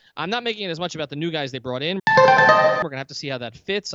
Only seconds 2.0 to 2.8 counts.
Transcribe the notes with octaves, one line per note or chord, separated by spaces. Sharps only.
A5
C5
G5
A5
D#5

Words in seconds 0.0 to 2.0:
I'm not making it as much about the new guys they brought in.